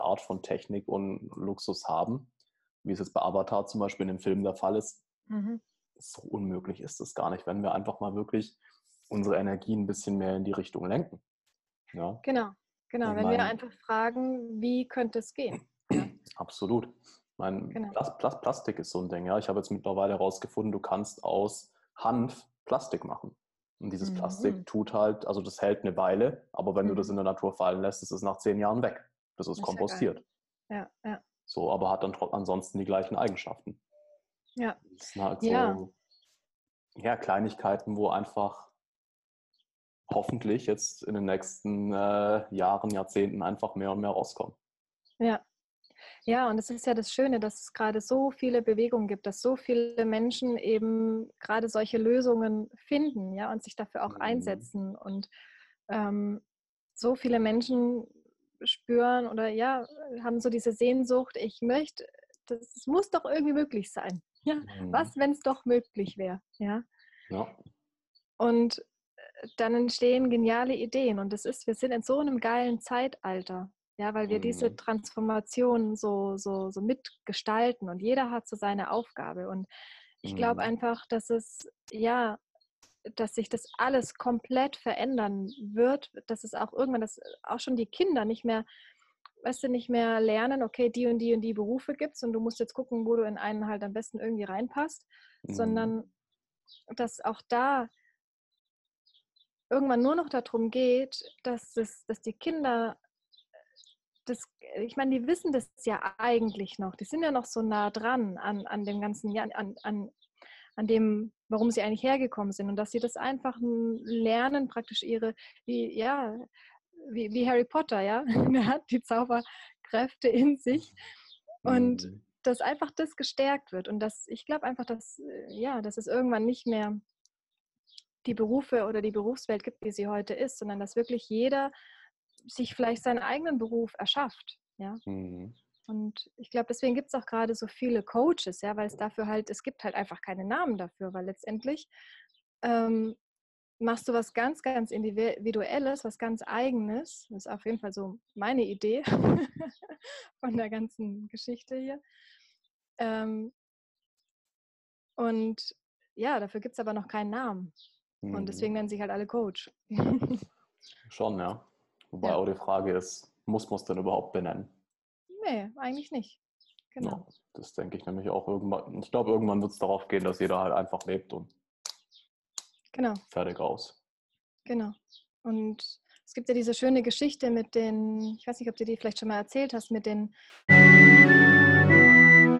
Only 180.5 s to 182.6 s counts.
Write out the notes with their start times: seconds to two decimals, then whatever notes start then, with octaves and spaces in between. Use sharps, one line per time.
180.68 G2 D3 F#3 C#4 F#4 B6
181.28 A6
181.89 E3 B3 E4 B6